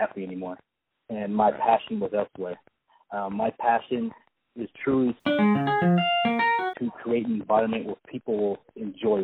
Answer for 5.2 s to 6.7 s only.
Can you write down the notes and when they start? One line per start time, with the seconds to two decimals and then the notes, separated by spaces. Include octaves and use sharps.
5.26 D4
5.39 G#3
5.55 C#3
5.67 G#4
5.82 F3
5.98 F5
6.25 A#3
6.39 A#4
6.59 F#4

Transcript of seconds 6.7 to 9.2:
to create an environment where people will enjoy